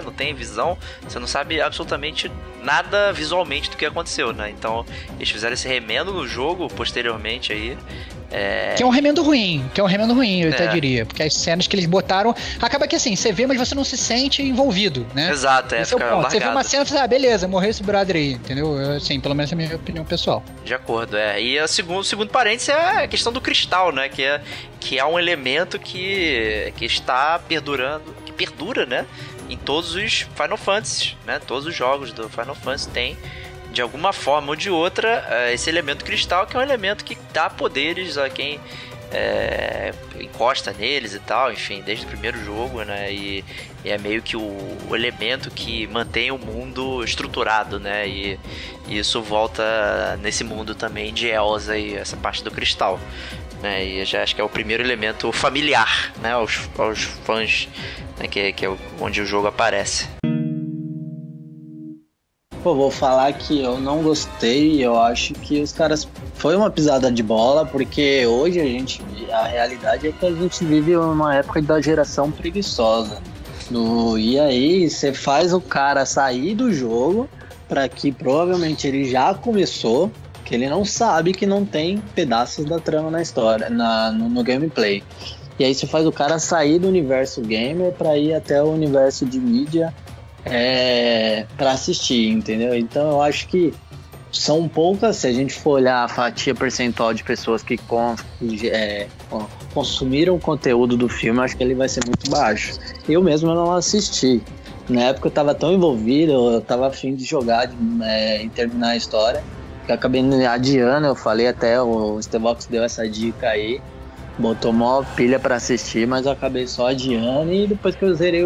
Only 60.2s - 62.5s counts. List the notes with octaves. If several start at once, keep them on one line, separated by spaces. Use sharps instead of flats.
D3 E3 A#3 D#4